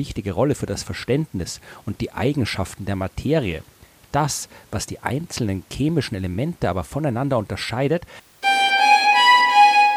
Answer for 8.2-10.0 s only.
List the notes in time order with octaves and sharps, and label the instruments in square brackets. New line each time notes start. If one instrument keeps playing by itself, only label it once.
[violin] G5
G#5
B5
G#5